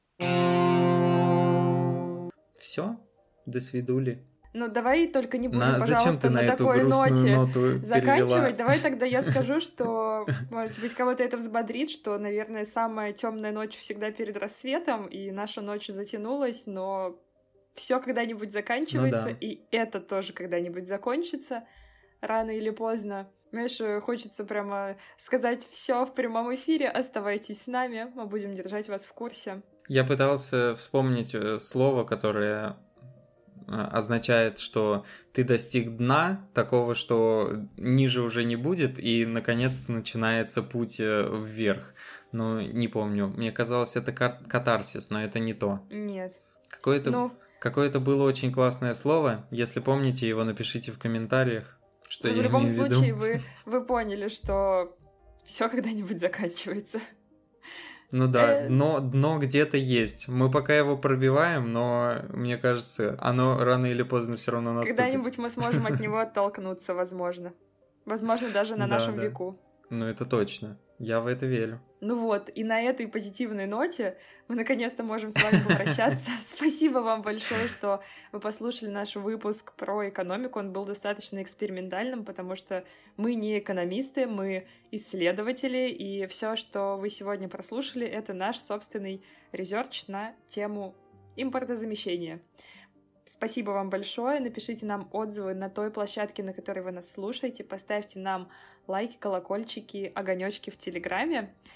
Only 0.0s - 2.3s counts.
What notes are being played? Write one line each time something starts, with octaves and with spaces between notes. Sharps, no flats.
C3 F3